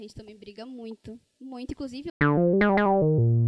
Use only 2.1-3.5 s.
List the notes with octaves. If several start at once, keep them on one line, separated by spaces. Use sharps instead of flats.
D3
F3
G3
G#3
G3
G#3
G3
D#3
A#2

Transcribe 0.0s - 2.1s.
a gente também briga muito, muito. Inclusive